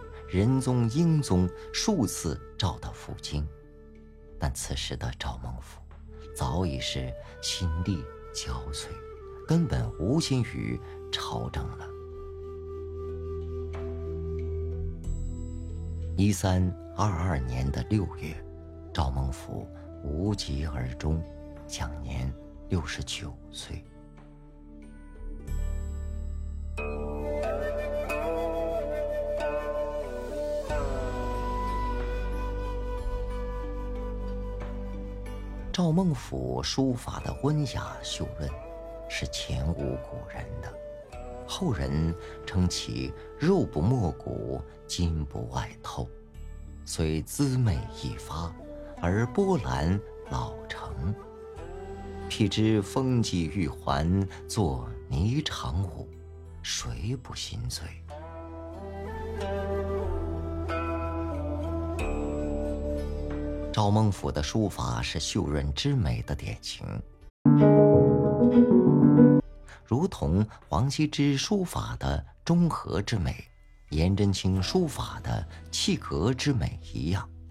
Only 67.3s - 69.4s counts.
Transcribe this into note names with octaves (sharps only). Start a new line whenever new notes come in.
D3
G#3
G#3
F1
G#3
G#3
B3
B3
F#3
D3
D3
B3